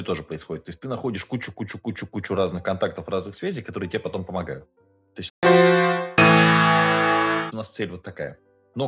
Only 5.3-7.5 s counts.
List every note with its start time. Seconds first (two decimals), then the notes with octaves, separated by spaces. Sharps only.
5.43 F3 F#4 C5
6.18 A2 E3 D#7